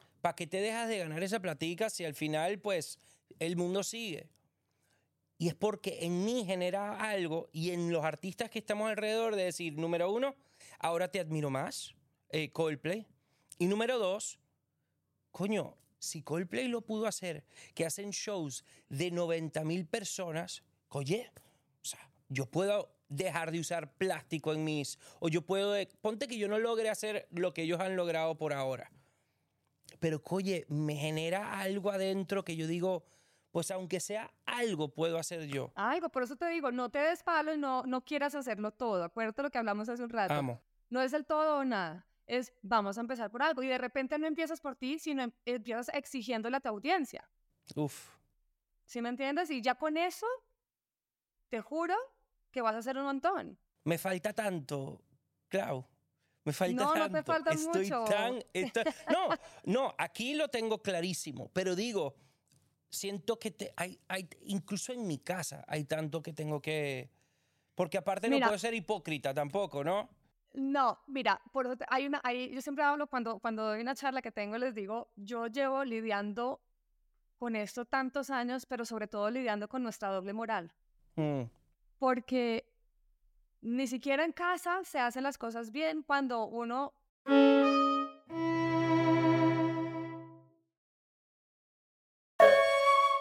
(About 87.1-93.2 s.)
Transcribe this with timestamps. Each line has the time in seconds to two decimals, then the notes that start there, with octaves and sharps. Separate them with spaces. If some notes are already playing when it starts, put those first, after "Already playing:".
87.27 C#4 A4
87.63 D#5
88.30 C3 E4
92.40 C#5 D5 E5 C#6